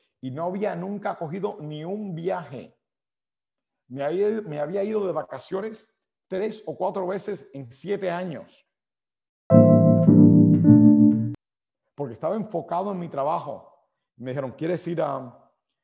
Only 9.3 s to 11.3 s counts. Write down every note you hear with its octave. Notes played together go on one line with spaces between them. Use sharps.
A2 E3 G3 A#3 D4 C5 E5
A2 E3 G3 A#3 D4
A#2 A3 D4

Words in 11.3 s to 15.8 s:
porque estaba enfocado en mi trabajo. Me dijeron, ¿quieres ir a,